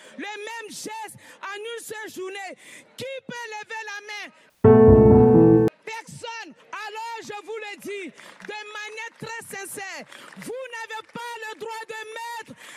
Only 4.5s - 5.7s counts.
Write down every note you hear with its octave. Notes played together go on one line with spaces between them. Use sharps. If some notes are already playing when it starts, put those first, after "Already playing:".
B2 A3
C#2
B2
E3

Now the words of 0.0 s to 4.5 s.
le même geste en une seule journée. Qui peut lever la main?